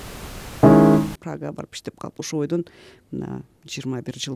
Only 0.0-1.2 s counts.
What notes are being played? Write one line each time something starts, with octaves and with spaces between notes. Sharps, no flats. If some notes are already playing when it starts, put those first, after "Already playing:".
D#3 G#3 C#4 E4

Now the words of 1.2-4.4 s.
прагага барып иштеп калып ошол бойдон мына жыйырма бир жыл